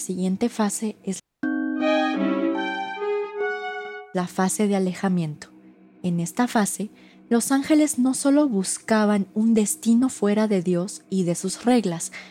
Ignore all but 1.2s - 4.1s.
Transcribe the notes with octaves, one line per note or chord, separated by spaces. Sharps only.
C4 D#4 G6
C4 D#4 D#5 G5 G#5
G3 C#4 E4
G5 A5
G#4
G#4 F#5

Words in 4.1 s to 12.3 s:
la fase de alejamiento. En esta fase, los ángeles no solo buscaban un destino fuera de Dios y de sus reglas,